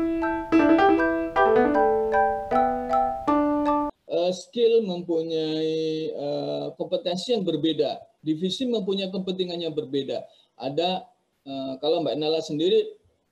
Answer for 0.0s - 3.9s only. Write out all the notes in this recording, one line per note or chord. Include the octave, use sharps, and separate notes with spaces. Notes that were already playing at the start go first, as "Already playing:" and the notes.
Already playing: E4
E5 A5 E6 G6
E4
D4 E5 A5 E6 G6
E4
G4
E4
B4 E5 B5 D6 G6
G4 B4 E5 B5 D6 G6
A3
B3
D4
A3 D5 G5 B5 G6
D5 G5 B5 G6
B3 E5 G5 E6
E5 G5 E6
D4 D5 A5 D6
D5 A5 D6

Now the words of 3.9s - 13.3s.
uh, skill, mempunyai uh, kompetensi yang berbeda. Divisi mempunyai kepentingan yang berbeda ada uh, kalau Mbak Nala sendiri